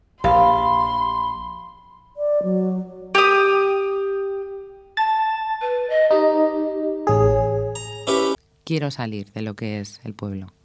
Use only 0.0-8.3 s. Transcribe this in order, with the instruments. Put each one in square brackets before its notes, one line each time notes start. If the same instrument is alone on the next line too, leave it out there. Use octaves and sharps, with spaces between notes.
[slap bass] A#1 [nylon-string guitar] G4 F5 [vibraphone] B5 [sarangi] C6
[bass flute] D5
F#3
[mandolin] G4 D#6
[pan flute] A5 [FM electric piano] A6
[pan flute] B4
D#5
[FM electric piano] D#4 [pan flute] G4
[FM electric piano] A1 G#4 [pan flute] C#5
[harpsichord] A#5
C#4 E4 G4 B4 C#5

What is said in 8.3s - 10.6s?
quiero salir de lo que es el pueblo?